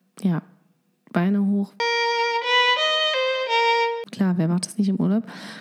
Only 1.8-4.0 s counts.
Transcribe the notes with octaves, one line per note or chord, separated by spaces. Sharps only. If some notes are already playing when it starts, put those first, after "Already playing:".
Already playing: A#4
B4
D#5
C5
A#4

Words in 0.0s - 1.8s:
ja, Beine hoch.